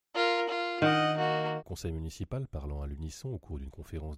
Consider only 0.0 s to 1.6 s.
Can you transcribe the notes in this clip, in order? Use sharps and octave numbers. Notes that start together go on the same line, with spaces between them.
F4 A#4
F4
D#3 D#5 F#5
A#3 F#4